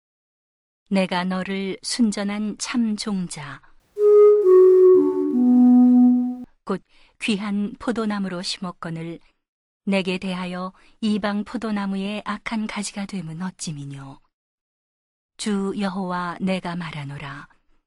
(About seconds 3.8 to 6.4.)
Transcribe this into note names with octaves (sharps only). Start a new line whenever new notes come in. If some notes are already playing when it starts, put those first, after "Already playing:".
G#4
F#4
D4
B3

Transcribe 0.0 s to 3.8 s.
내가 너를 순전한 참 종자,